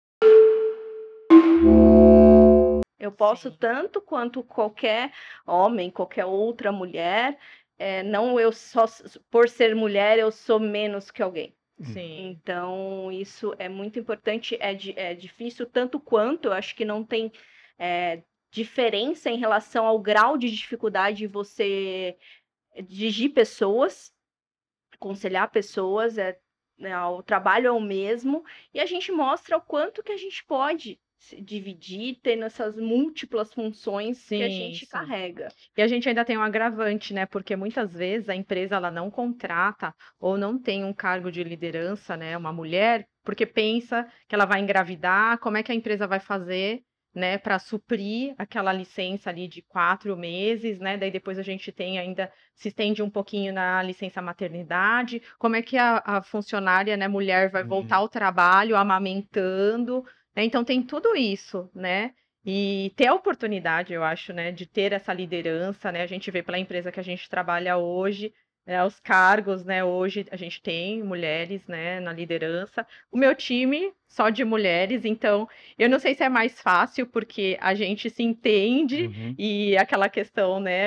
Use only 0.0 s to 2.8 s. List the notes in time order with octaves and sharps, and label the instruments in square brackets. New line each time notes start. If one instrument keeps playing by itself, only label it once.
[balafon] A4
E4
[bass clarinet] D2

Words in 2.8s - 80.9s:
Eu posso Sim. tanto quanto qualquer homem, qualquer outra mulher. É, não eu só por ser mulher eu sou menos que alguém. Sim. Então isso é muito importante. É, é difícil tanto quanto. Eu acho que não tem é, diferença em relação ao grau de dificuldade de você dirigir pessoas, aconselhar pessoas, é, né, o trabalho é o mesmo, e a gente mostra o quanto que a gente pode dividir, tendo essas múltiplas funções que a Sim, gente sim. carrega. E a gente ainda tem um agravante, né? Porque muitas vezes a empresa ela não contrata ou não tem um cargo de liderança, né? Uma mulher, porque pensa que ela vai engravidar, como é que a empresa vai fazer, né? Para suprir aquela licença ali de quatro meses, né? Daí depois a gente tem ainda se estende um pouquinho na licença maternidade. Como é que a, a funcionária, né? Mulher vai Uhum. voltar ao trabalho amamentando? Né? Então tem tudo isso, né? e ter a oportunidade, eu acho, né, de ter essa liderança, né? A gente vê pela empresa que a gente trabalha hoje, né, os cargos, né? Hoje a gente tem mulheres, né, na liderança. O meu time só de mulheres, então eu não sei se é mais fácil porque a gente se entende Uhum. e aquela questão, né?